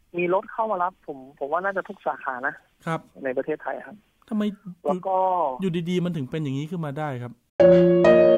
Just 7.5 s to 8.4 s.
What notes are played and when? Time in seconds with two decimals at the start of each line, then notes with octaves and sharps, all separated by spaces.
7.60 F3 C#5
8.04 A#3 D#5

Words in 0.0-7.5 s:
มีรถเข้ามารับ ผมผมว่าน่าจะทุกสาขานะครับ ในประเทศไทยครับทำไมอแล้วยู่ก็อยู่ดีๆ มันถึงเป็นอย่างนี้ขึ้นมาได้ครับ